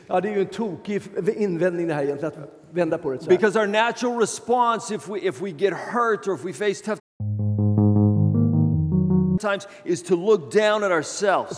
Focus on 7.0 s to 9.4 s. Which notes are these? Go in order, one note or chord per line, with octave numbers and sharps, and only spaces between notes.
G#2
G#2
G#2
G#2
G#2
D#3
A#3
D#3
F2
F#3
F#3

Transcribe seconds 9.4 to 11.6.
times, is to look down at ourselves.